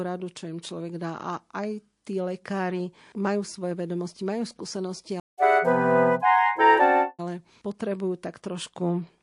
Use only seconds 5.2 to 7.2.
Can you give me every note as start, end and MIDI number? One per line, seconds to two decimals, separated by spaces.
5.40 5.59 64
5.40 5.59 67
5.40 5.59 68
5.40 5.59 74
5.40 5.59 76
5.40 5.59 78
5.65 6.14 48
5.65 6.14 53
5.65 6.14 59
5.65 6.14 71
6.22 6.49 78
6.22 6.49 80
6.22 6.49 82
6.22 6.49 84
6.58 6.77 38
6.58 6.77 64
6.58 6.77 69
6.58 6.77 79
6.58 6.77 82
6.78 7.02 60
6.78 7.02 61
6.78 7.02 66
6.78 7.02 74
6.78 7.02 78
6.78 7.02 81